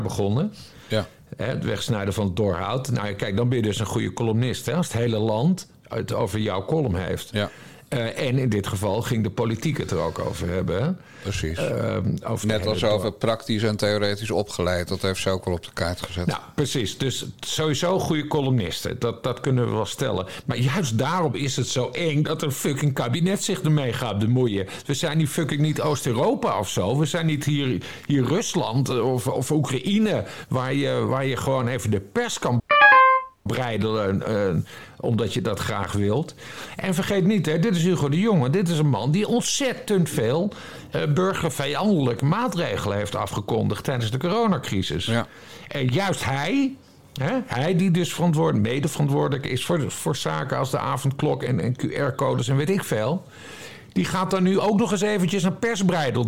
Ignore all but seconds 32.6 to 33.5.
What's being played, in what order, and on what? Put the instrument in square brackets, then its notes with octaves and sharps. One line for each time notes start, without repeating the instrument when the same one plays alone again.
[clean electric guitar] D5
G#5
C5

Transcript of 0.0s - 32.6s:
begonnen. Ja. Hè, het wegsnijden van het doorhoud. Nou, kijk, dan ben je dus een goede columnist. Hè? Als het hele land het over jouw column heeft. Ja. Eh, en in dit geval ging de politiek het er ook over hebben. Precies. Ehm, over Net als over praktisch en theoretisch opgeleid. Dat heeft ze ook wel op de kaart gezet. Nou, precies. Dus sowieso goede columnisten. Dat, dat kunnen we wel stellen. Maar juist daarom is het zo eng dat een fucking kabinet zich ermee gaat bemoeien. We zijn niet fucking niet Oost-Europa of zo. We zijn niet hier, hier Rusland eh, of, of Oekraïne. Waar je, waar je gewoon even de pers kan